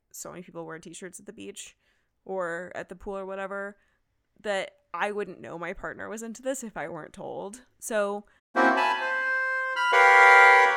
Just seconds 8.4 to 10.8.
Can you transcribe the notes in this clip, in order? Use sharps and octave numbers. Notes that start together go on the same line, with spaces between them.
A#3 C4 C#4 E4 F#4 C5
G#5 A5 B5
C5
B5 F6
G4 A#4 B4 C#5 F5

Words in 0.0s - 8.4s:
so many people wear t shirts at the beach or at the pool or whatever that I wouldn't know my partner was into this if I weren't told. So